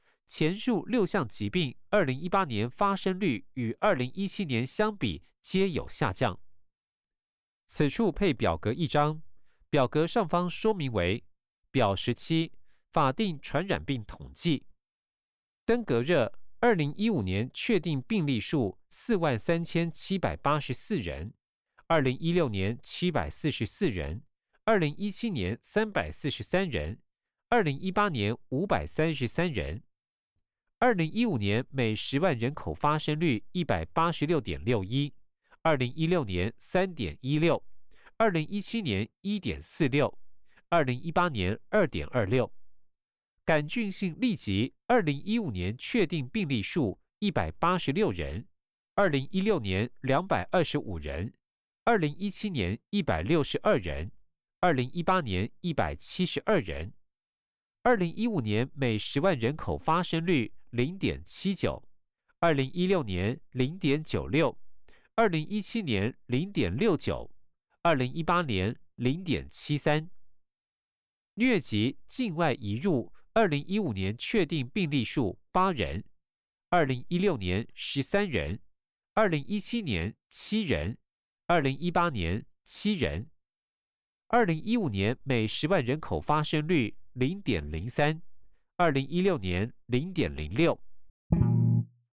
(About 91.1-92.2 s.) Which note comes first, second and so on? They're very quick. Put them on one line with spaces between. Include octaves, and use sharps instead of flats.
E3 G3 A#2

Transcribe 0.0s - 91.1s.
前述六项疾病，二零一八年发生率与二零一七年相比皆有下降。此处配表格一张，表格上方说明为表十七法定传染病统计。登革热，二零一五年确定病例数四万三千七百八十四人，二零一六年七百四十四人。二零一七年三百四十三人，二零一八年五百三十三人，二零一五年每十万人口发生率一百八十六点六一，二零一六年三点一六，二零一七年一点四六，二零一八年二点二六。杆菌性痢疾，二零一五年确定病例数一百八十六人，二零一六年两百二十五人，二零一七年一百六十二人。二零一八年一百七十二人，二零一五年每十万人口发生率零点七九，二零一六年零点九六，二零一七年零点六九，二零一八年零点七三。疟疾境外移入，二零一五年确定病例数八人，二零一六年十三人，二零一七年七人，二零一八年七人。二零一五年每十万人口发生率零点零三，二零一六年零点零六，